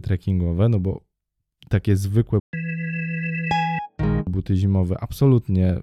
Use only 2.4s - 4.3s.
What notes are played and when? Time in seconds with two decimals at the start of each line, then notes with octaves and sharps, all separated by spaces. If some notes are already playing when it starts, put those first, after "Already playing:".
2.53 E3
3.51 G#5
3.99 A#1 A#2 D#3 G#3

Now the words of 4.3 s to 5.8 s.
buty zimowe absolutnie